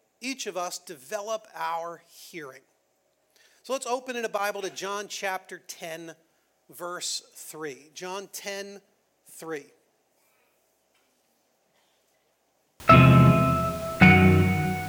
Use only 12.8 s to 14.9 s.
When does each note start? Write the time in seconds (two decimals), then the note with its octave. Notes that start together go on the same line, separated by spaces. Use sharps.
12.89 E2 C3 F3 G#3 E5
14.01 F#2 D#3 F#3 F#5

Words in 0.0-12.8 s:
each of us develop our hearing. So, let's open in a Bible to John chapter 10, verse 3. John 10, 3.